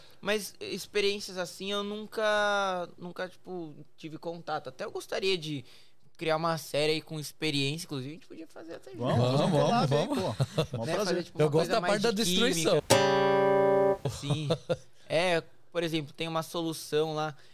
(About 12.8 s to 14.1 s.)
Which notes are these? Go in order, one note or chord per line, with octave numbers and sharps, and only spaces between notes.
C#3 G3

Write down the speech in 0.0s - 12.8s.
Mas experiências assim eu nunca, nunca tipo tive contato. Até eu gostaria de criar uma série aí com experiência, inclusive a gente podia fazer até junto. Vamos, um vamos, vamos. pô. Mó né? Fazer, tipo, Eu uma gosto da parte da de química, destruição.